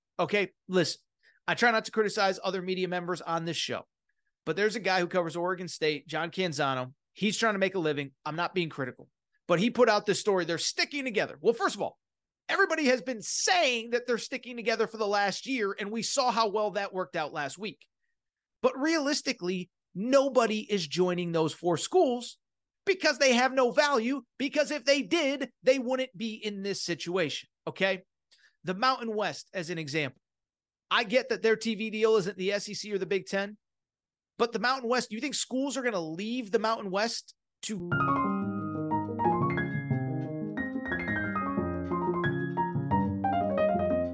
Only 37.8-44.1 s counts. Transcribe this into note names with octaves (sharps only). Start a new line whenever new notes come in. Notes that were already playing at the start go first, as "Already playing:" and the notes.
Already playing: F3
C#3 F6
D#6
C#4 C#6
C6
G3
G#2
D#3
D#3
G#2 A#5
A#3
A#5
F3 G#5
C6
C#3 C#6
C7
G#3 G#6
C#3
C3
D#3
D#3
G#3
C4 A#6
C4
A#6
F3 G#6
C7
G#2 A#6
G6
G3 F6
D#6
C#4
C#6
F2
C#4
F3 C6
A#5
F3
C6
C#3 G#6
F3
F3 A#5
C#3
G2 A#5
G2
C#4 G5
F5
G3 D#5
C#5
G3 D#5
F5
F2
D#5
C4 D#5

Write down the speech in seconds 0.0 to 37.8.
Okay. Listen, I try not to criticize other media members on this show, but there's a guy who covers Oregon State, John Canzano. He's trying to make a living. I'm not being critical, but he put out this story. They're sticking together. Well, first of all, everybody has been saying that they're sticking together for the last year, and we saw how well that worked out last week. But realistically, nobody is joining those four schools because they have no value. Because if they did, they wouldn't be in this situation. Okay. The Mountain West, as an example, I get that their TV deal isn't the SEC or the Big Ten, but the Mountain West, you think schools are going to leave the Mountain West to